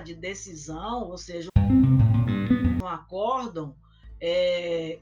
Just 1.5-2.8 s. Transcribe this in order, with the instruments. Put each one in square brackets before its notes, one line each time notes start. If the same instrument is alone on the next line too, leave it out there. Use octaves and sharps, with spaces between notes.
[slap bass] G2
C4
C3
A2
A#2
G2
B3
F2